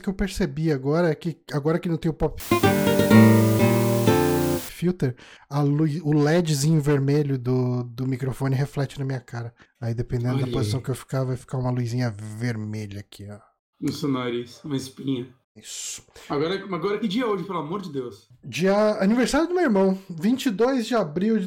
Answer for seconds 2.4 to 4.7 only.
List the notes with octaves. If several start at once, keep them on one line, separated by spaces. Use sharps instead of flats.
F4
D#2 D3 G3 G4
A#4
A#4
A2 G3 A#4
A#2 G3
F2 D3 F3 A4